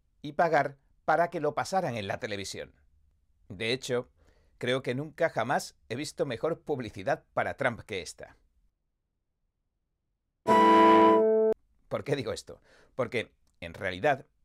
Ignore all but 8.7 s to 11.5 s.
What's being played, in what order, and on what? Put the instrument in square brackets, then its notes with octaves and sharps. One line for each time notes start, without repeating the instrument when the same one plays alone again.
[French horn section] G2 G3 E4 [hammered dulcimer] A3 C#6 [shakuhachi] B5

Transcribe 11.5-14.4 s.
¿Por qué digo esto? Porque, en realidad,